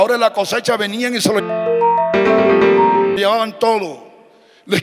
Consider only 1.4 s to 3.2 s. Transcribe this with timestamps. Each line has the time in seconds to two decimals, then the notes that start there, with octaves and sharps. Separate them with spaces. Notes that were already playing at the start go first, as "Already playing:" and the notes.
Already playing: F3 A3
1.49 E5
1.66 A#4
1.81 A#5
1.98 E5
2.14 G3 A#3 G4
2.25 A3 C4
2.30 E5
2.38 G3 A#3
2.45 F3 A3 G4
2.61 G3 A#3 G4
2.78 A#5
2.95 G4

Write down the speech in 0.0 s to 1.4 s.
hora de la cosecha venían y se lo